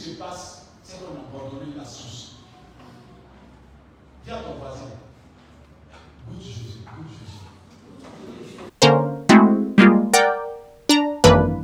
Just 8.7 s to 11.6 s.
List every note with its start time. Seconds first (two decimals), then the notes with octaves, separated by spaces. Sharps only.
8.82 D3 A#3 C#4 A#4 C5
9.29 G#3 A3 C4 E4 F#4
9.78 G3 G#3 A#3 F4
10.13 A#4 D5 F#5 G5
10.89 D4 A#5
11.24 G#1 F#2 E3 A#3 D4 B4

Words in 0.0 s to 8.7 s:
se passe, c'est qu'on a abandonné la source. Dis à ton voisin, goûte Jésus, goûte Jésus.